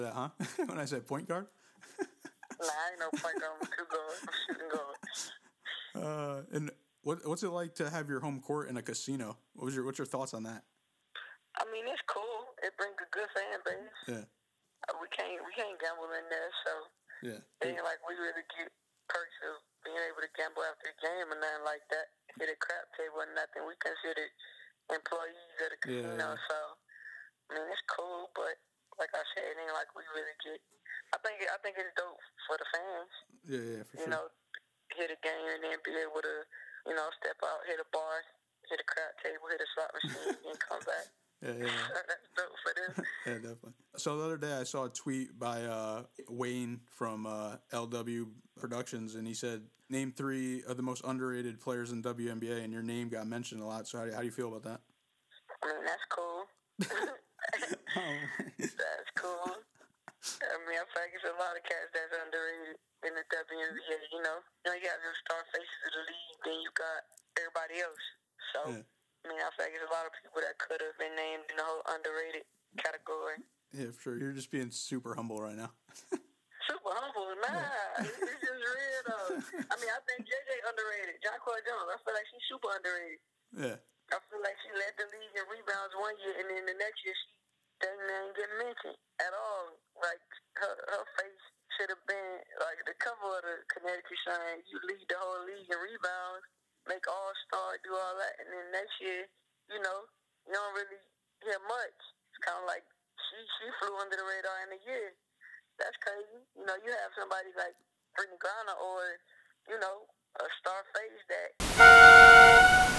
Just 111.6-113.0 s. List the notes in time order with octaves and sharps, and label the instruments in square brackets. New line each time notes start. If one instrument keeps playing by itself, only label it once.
[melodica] A#4 F5 [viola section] F#5